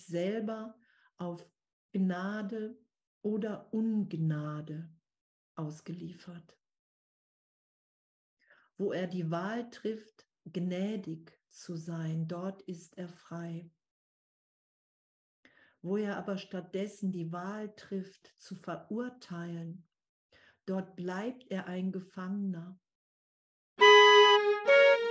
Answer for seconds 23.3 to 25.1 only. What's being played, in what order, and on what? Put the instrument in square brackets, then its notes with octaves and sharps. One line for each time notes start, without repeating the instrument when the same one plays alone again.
[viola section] G#4 [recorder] B5
[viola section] A#4 [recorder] C#5